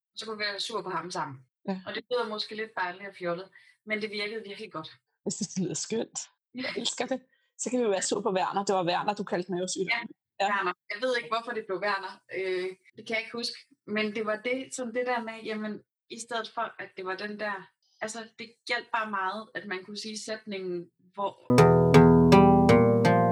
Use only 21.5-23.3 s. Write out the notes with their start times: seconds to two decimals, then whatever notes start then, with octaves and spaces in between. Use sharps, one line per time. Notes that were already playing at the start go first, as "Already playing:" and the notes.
Already playing: B2
21.58 E2
21.94 E2
22.32 G3
22.69 A#2
23.05 F3